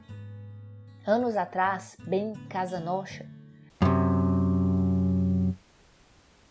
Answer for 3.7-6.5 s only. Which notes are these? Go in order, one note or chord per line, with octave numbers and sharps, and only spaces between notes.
F#2 C3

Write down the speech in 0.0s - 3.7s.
Anos atrás, Ben Casanocha